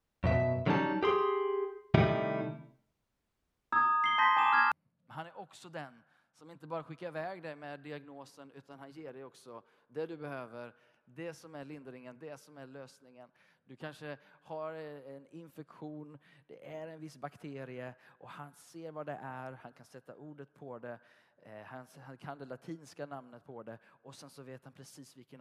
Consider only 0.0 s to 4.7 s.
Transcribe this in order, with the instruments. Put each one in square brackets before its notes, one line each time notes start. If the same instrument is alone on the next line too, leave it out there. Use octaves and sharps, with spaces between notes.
[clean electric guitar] F#2 B2 E5
D3 F#3 G3 C#4 D#4 A5
G4 G#4 C6
C3 D#3 G3 A3 D#4 E4
[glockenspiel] A#5 D#6 E6 G#6
C7 G7
A5 C6 G6 A#6 B6
G#5 A#5 D6 E7
F6 G#6 A#6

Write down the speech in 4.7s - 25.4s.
Men han är också den som inte bara skickar iväg dig med diagnosen utan han ger dig också det du behöver, det som är lindringen, det som är lösningen. Du kanske har en infektion, det är en viss bakterie och han ser vad det är, han kan sätta ordet på det, eh, han, kan det latinska namnet på det och sen så vet han precis vilken